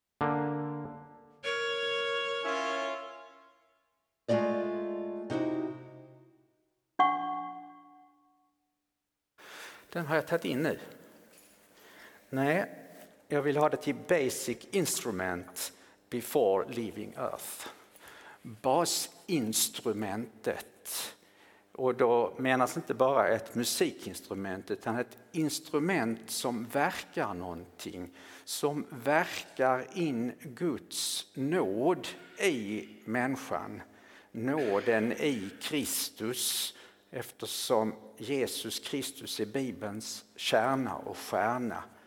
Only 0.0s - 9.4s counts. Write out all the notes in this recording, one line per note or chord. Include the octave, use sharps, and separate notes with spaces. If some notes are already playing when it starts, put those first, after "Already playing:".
D3 A#3
A#4 C#5
C#4 E4 F4
G#3 A3 B3 F4 D5 D#5
C3 D#4 E4 F#4
D4 F#5 C#6